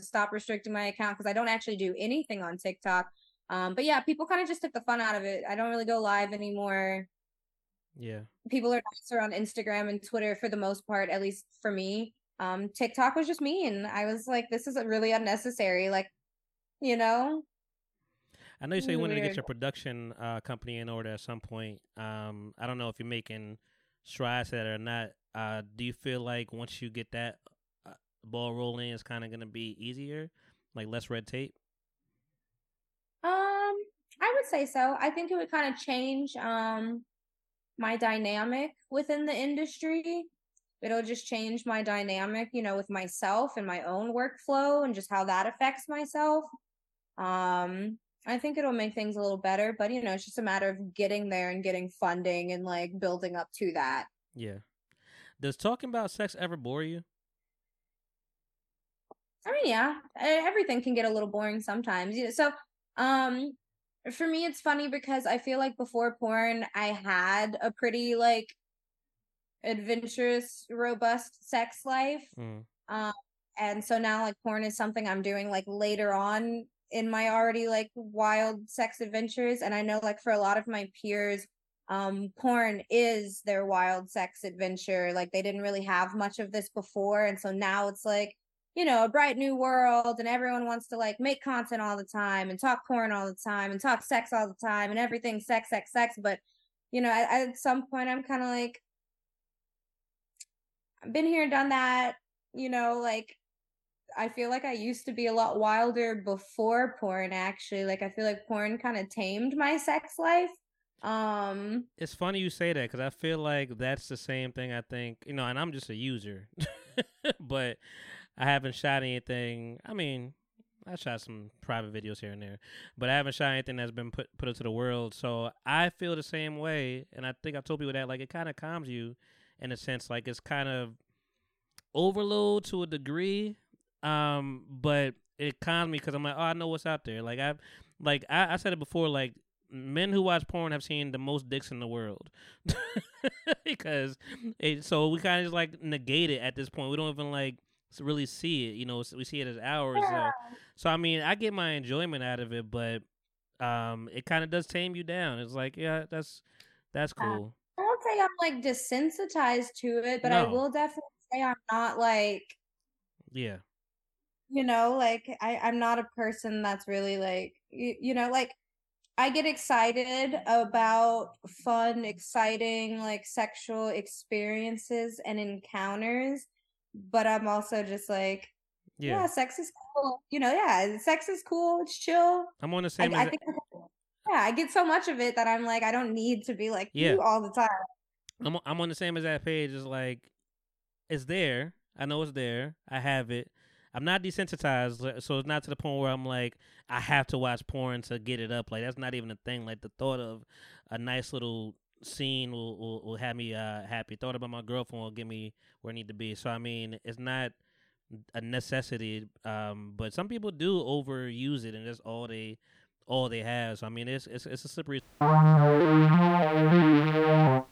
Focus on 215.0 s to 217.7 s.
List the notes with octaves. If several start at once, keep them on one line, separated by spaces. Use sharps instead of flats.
D3
D#3
D3
F3
D#3
F3
D#3
F3
D#3
D3
D#3
C3